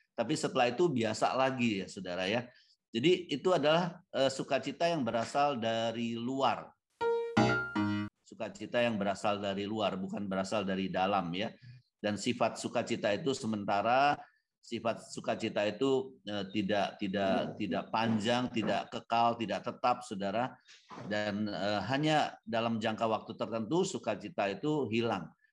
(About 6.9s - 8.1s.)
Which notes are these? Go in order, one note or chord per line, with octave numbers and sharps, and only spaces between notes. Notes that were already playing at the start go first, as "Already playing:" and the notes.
A#4
B1
F6
G#2